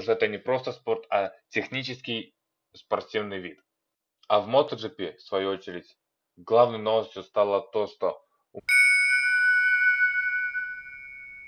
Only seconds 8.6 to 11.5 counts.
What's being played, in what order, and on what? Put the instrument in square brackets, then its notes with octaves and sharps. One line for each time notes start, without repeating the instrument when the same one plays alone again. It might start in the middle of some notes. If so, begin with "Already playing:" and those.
[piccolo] F#6 [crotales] C#7 D7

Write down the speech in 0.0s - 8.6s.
что это не просто спорт, а технический спортивный вид. А в MotoGP, в свою очередь, главной новостью стало то, что у